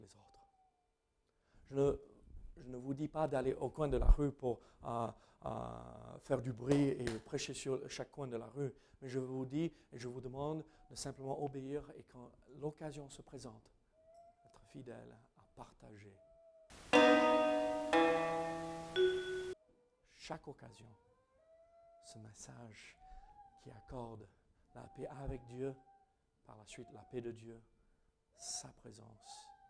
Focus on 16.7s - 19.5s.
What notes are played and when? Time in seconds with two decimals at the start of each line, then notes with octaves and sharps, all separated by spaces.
16.93 B3 D4 D#4
17.93 E3
18.96 F#4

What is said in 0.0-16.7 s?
les autres. Je ne, vous dis pas d'aller au coin de la rue pour euh, euh, faire du bruit et prêcher sur chaque coin de la rue, mais je vous dis et je vous demande de simplement obéir et quand l'occasion se présente, être fidèle à partager